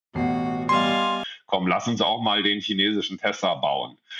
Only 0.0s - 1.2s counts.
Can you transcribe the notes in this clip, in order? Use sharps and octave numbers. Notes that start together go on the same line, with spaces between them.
A1 B2 F#4 C7
G3 B3 D#5 F5 G#5 C6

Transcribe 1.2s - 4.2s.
Komm, lass uns auch mal den chinesischen Tesla bauen.